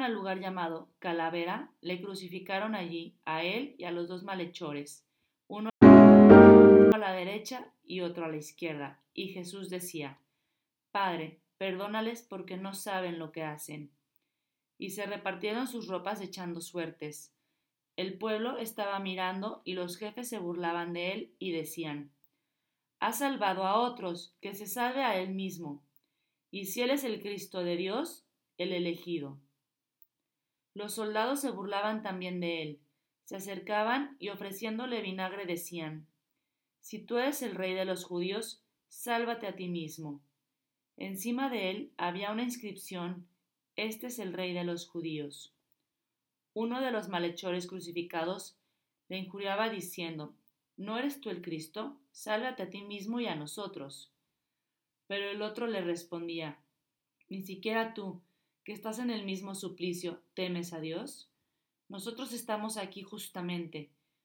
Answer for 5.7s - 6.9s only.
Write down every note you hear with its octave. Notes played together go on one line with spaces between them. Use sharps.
B2 G#3 C#4 E4
G3 A#3 D#4 G4 A#4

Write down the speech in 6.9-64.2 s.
a la derecha y otro a la izquierda, y Jesús decía, Padre, perdónales porque no saben lo que hacen. Y se repartieron sus ropas echando suertes. El pueblo estaba mirando y los jefes se burlaban de él y decían, Ha salvado a otros, que se salve a él mismo. Y si él es el Cristo de Dios, el elegido. Los soldados se burlaban también de él, se acercaban y ofreciéndole vinagre decían, Si tú eres el rey de los judíos, sálvate a ti mismo. Encima de él había una inscripción, Este es el rey de los judíos. Uno de los malhechores crucificados le injuriaba diciendo, ¿No eres tú el Cristo? Sálvate a ti mismo y a nosotros. Pero el otro le respondía, Ni siquiera tú, que estás en el mismo suplicio, temes a Dios. Nosotros estamos aquí justamente,